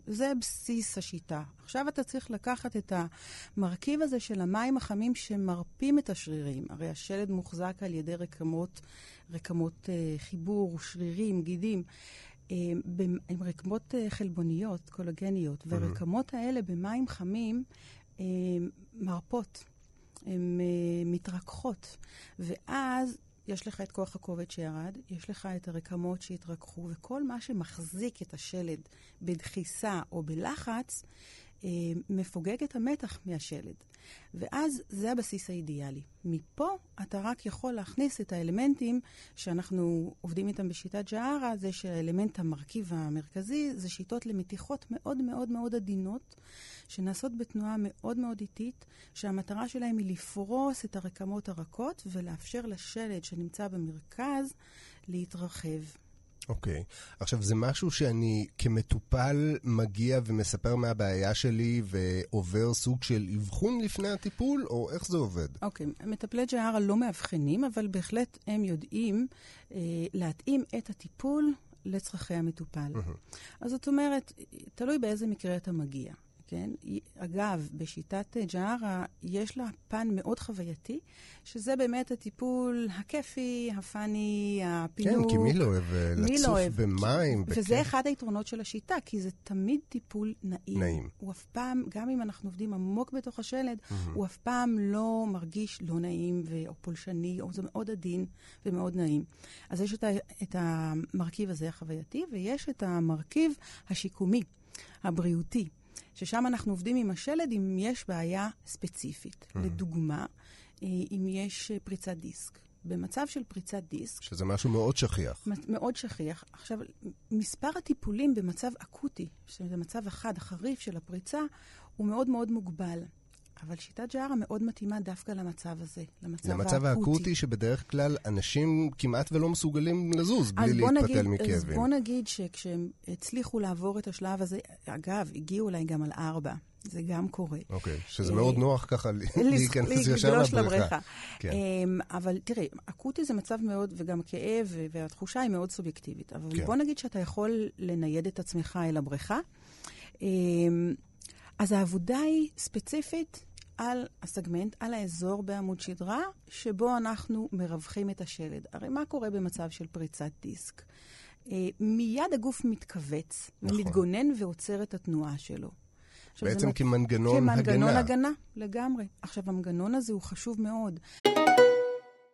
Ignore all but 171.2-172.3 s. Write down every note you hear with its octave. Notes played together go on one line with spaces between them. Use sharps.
G#4
D#4
F#5
B4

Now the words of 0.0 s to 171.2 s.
זה בסיס השיטה. עכשיו אתה צריך לקחת את המרכיב הזה של המים החמים שמרפים את השרירים. הרי השלד מוחזק על ידי רקמות, רקמות אה, חיבור, שרירים, גידים. אה, עם רקמות אה, חלבוניות, קולגניות, והרקמות האלה במים חמים אה, מרפות, הן אה, מתרככות. ואז יש לך את כוח הכובד שירד, יש לך את הרקמות שהתרככו, וכל מה שמחזיק את השלד בדחיסה או בלחץ, אה, מפוגג את המתח מהשלד. ואז זה הבסיס האידיאלי. מפה אתה רק יכול להכניס את האלמנטים שאנחנו עובדים איתם בשיטת ג'הרה, זה שהאלמנט המרכיב המרכזי זה שיטות למתיחות מאוד מאוד מאוד עדינות, שנעשות בתנועה מאוד מאוד איטית, שהמטרה שלהם היא לפרוס את הרקמות הרכות ולאפשר לשלד שנמצא במרכז להתרחב. אוקיי. עכשיו, זה משהו שאני כמטופל מגיע ומספר מה הבעיה שלי ועובר סוג של אבחון לפני הטיפול, או איך זה עובד? אוקיי, מטפלי ג'הרה לא מאבחנים, אבל בהחלט הם יודעים אה, להתאים את הטיפול לצרכי המטופל. אז זאת אומרת, תלוי באיזה מקרה אתה מגיע. כן? אגב, בשיטת ג'הרה יש לה פן מאוד חווייתי, שזה באמת הטיפול הכיפי, הפאני, הפינוק. כן, כי מי לא אוהב אה, מי לצוף לא אוהב? במים? וזה בכיף? אחד היתרונות של השיטה, כי זה תמיד טיפול נעים. נעים. הוא אף פעם, גם אם אנחנו עובדים עמוק בתוך השלד, הוא אף פעם לא מרגיש לא נעים ו- או פולשני, או זה מאוד עדין ומאוד נעים. אז יש את, ה- את המרכיב הזה החווייתי, ויש את המרכיב השיקומי, הבריאותי. ששם אנחנו עובדים עם השלד אם יש בעיה ספציפית. לדוגמה, אה, אם יש אה, פריצת דיסק. במצב של פריצת דיסק, שזה משהו מאוד שכיח. מאוד שכיח. עכשיו, מספר הטיפולים במצב אקוטי, שזה מצב החד, החריף של הפריצה, הוא מאוד מאוד מוגבל. אבל שיטת ג'הרה מאוד מתאימה דווקא למצב הזה, למצב למצב האקוטי שבדרך כלל אנשים כמעט ולא מסוגלים לזוז בלי להתפתל נגיד, אז מכאבים. בוא נגיד שכשהם הצליחו לעבור את השלב הזה, אגב, הגיעו אולי גם על ארבע, זה גם קורה. אוקיי, שזה אה, מאוד נוח ככה להיכנס ישר לבריכה. כן. אמ, אבל תראה, אקוטי זה מצב מאוד, וגם הכאב והתחושה היא מאוד סובייקטיבית. אבל כן. בוא נגיד שאתה יכול לנייד את עצמך אל הבריכה. אמ, אז העבודה היא ספציפית על הסגמנט, על האזור בעמוד שדרה, שבו אנחנו מרווחים את השלד. הרי מה קורה במצב של פריצת דיסק? אה, מיד הגוף מתכווץ, נכון. ומתגונן ועוצר את התנועה שלו. עכשיו, זה בעצם מת- כמנגנון כמנגנון הגנה. הגנה, לגמרי. עכשיו, המנגנון הזה הוא חשוב מאוד.